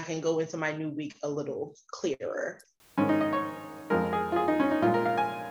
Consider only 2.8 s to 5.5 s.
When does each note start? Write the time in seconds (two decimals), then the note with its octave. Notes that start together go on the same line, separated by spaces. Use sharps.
2.98 G#2 D#3 G#3 C#4
3.09 D#4
3.21 D#5
3.33 C#5
3.90 F2 F3 G#3 A#4
4.13 G#4
4.32 F4
4.36 G#4
4.48 D#4
4.60 C#4
4.71 D#4
4.82 A#2 F4
4.86 G#3
4.94 A#4
5.06 F5
5.18 G#5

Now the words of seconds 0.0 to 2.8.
can go into my new week a little clearer.